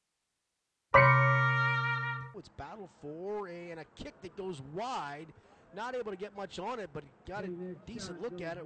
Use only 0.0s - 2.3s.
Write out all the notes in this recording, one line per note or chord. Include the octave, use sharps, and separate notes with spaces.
C3 A#4 C#5 B5 C6 D6 B6 C#7